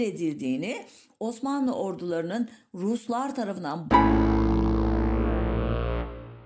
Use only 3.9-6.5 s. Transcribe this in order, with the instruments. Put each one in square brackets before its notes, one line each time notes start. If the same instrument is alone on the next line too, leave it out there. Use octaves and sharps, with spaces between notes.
[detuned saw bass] A#1 [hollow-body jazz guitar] A2 C#4 B5